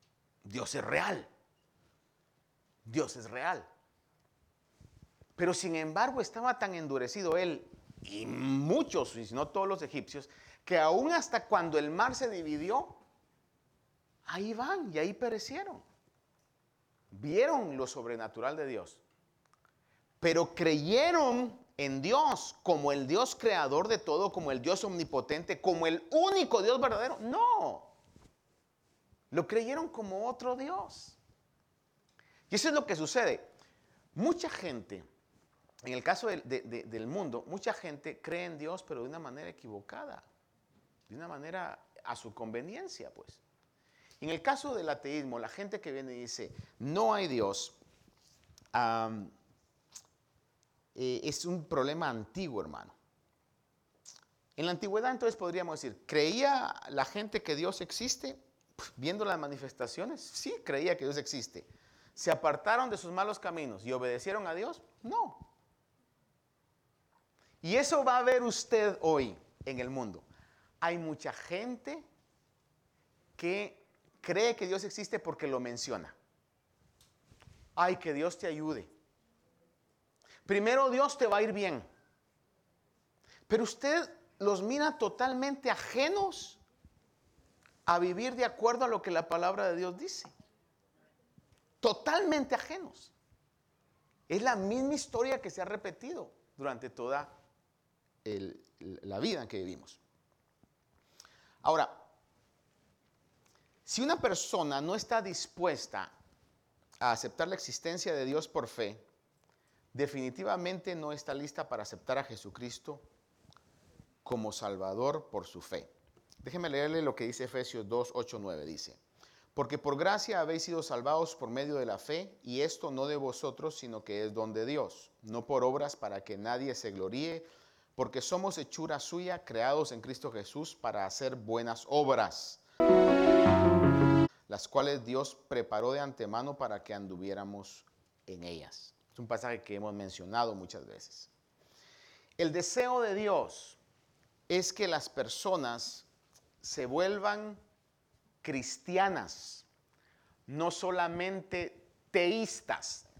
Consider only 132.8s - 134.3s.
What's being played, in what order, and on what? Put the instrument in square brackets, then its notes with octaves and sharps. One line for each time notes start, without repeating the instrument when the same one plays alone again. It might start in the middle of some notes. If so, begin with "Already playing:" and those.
Already playing: [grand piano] B3 E4 [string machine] F#4
[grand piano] F#3
[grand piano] C#4 [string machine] F4
[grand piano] E4
F#2
F3
[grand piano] C#3 [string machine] E4
[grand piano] C#3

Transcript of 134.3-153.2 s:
las cuales Dios preparó de antemano para que anduviéramos en ellas. Es un pasaje que hemos mencionado muchas veces. El deseo de Dios es que las personas se vuelvan cristianas, no solamente teístas.